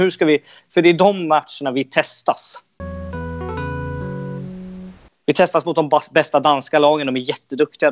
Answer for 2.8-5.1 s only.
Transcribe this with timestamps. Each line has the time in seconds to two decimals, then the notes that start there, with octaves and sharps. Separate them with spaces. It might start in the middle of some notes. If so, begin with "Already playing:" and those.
Already playing: E2 F#3 C#5
3.13 E2 B4
3.41 F#4
3.49 A4
3.57 C#3 B4
4.01 F#3